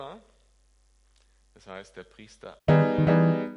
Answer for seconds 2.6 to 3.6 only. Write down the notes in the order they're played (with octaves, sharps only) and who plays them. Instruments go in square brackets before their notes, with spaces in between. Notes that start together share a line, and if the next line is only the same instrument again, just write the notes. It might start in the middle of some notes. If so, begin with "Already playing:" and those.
[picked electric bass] D#3 [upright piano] G3 B3 D#4 G#4
[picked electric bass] D#3
[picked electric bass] E3 [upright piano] G3 B3 D#4 G#4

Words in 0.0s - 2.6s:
war. Das heißt, der Priester